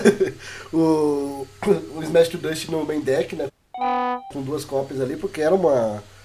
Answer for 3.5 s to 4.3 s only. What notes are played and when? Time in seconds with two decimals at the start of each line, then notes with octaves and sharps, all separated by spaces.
3.74 F#5
3.80 B3 G5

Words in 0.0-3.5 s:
o, o Smash to Dust no main deck, né?